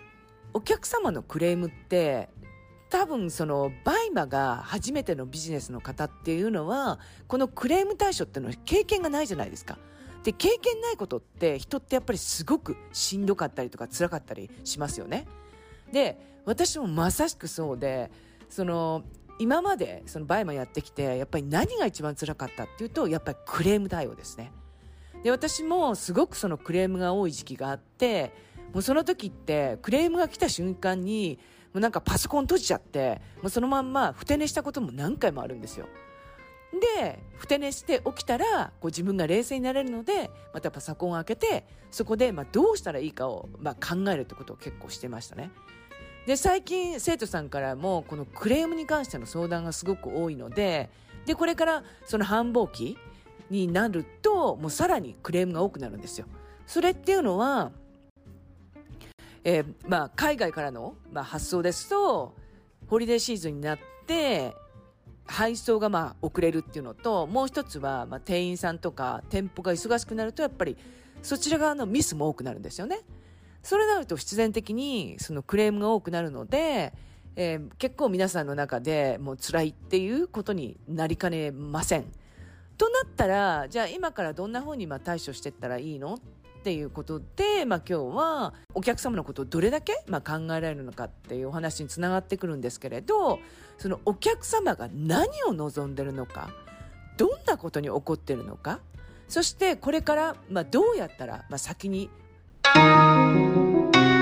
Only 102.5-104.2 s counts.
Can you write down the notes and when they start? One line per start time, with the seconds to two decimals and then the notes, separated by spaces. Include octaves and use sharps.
102.65 C#4
102.75 D#3 D#4
102.95 D#3
103.15 C4
103.34 F#3
103.55 F#3
103.74 E4
103.94 C3 F#4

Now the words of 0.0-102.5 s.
お客様のクレームって 多分その BUYMAが初めてのビジネスの方っていうのは、このクレーム対処っていうのは経験がないじゃないですか。で、経験ないことって人ってやっぱりすごくしんどかったりとか辛かったりしますよね。で、私もまさしくそうで、その、今までその BUYMAやってきて、やっぱり何が一番辛かったっていうと、やっぱりクレーム対応ですね。で、私もすごくそのクレームが多い時期があって、もうその時ってクレームが来た瞬間に、もうなんかパソコン閉じちゃって、もうそのまんまふて寝したことも何回もあるんですよ。で、ふて寝して起きたら、こう自分が冷静になれるので、またパソコンを開けて、そこでまあどうしたらいいかをまあ考えるってことを結構してましたね。で、最近生徒さんからもこのクレームに関しての相談がすごく多いので、で、これからその繁忙期になると、もうさらにクレームが多くなるんですよ。それっていうのは、えー、まあ、海外からの、まあ、発送ですと、ホリデーシーズンになって、配送がまあ遅れるっていうのと、もう一つは、まあ、店員さんとか店舗が忙しくなると、やっぱりそちら側のミスも多くなるんですよね。それになると必然的にそのクレームが多くなるので、えー、結構皆さんの中でもう辛いっていうことになりかねません。となったら、じゃあ今からどんな風にまあ対処していったらいいのっっていうことで、まあ今日はお客様のことをどれだけ、まあ、考えられるのかっていうお話につながってくるんですけれど、そのお客様が何を望んでるのか、どんなことに起こってるのか、そしてこれから、まあどうやったら、まあ先に